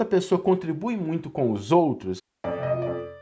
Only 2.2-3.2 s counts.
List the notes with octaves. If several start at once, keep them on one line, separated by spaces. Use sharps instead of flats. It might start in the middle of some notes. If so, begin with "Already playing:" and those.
F2 D5
C3
D#5
F3
F2 D5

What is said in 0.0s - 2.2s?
a pessoa contribui muito com os outros